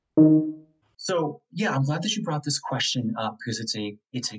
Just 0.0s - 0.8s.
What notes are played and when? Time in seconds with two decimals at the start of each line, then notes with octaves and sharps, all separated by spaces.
0.17 D#3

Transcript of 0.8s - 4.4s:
So yeah, I'm glad that you brought this question up because it's a it's a